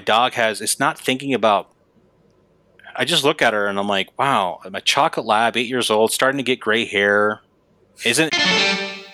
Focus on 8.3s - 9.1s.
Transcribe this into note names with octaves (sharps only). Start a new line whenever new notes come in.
F4
D4
F#3
A4
G3